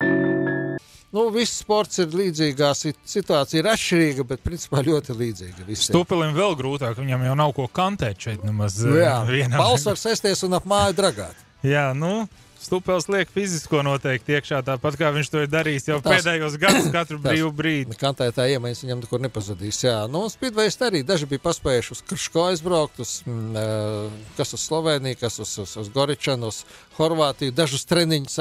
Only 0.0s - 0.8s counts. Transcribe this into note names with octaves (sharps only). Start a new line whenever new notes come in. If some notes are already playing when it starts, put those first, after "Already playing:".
C#3 F#3 C#4 E4 A6
A6
G#6